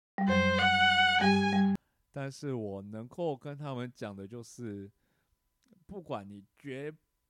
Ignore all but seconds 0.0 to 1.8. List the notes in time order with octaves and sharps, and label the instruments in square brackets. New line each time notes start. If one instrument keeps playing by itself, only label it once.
[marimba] G3
[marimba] F#2 F#3 [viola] C5
[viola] F#5
[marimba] G2 G3 [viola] G#5
[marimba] G3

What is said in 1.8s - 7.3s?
但是我能够跟他们讲的就是，不管你决